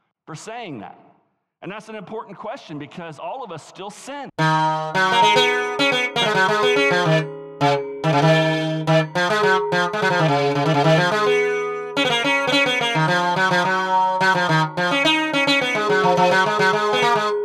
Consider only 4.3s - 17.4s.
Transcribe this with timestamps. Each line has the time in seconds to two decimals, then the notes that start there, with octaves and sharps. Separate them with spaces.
4.39 D#3
4.95 F#3
5.12 A#3
5.22 G#3
5.36 B3
5.79 C#4
5.92 B3
6.16 A#3
6.21 F#3
6.26 G#3
6.35 F#3
6.48 G#3
6.63 B3
6.76 C#4
6.91 F3
7.05 D#3
7.61 C#3
8.04 D#3
8.13 C#3
8.22 D#3
8.87 D#3
9.15 F3
9.30 G#3
9.43 F#3
9.72 F3
9.93 G#3
10.02 F#3
10.10 F3
10.19 D#3
10.28 C#3
10.55 C#3
10.66 D#3
10.74 C#3
10.84 D#3
10.97 F3
11.12 G#3
11.26 B3
11.97 C#4
12.05 B3
12.10 A#3
12.24 C#4
12.47 B3
12.52 C#4
12.66 B3
12.81 A#3
12.95 D#3
13.08 F3
13.36 F#3
13.51 F3
13.65 F#3
14.21 F#3
14.35 F3
14.49 D#3
14.77 F3
14.91 C#4
15.05 D#4
15.33 C#4
15.47 C#4
15.61 B3
15.75 G#3
15.89 F#3
16.03 F3
16.17 F3
16.31 F#3
16.46 G#3
16.59 F#3
16.73 G#3
16.93 B3
17.02 A#3
17.15 G#3